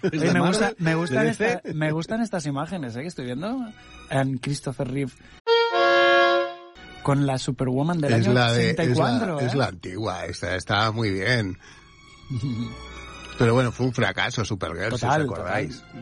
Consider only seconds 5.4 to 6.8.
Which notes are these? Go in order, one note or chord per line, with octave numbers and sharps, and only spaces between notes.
A#4
F4 C#5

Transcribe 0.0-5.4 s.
Oye, de me, Marvel, gusta, me, gustan esta- me gustan estas imágenes ¿eh? que estoy viendo. En Christopher Reeve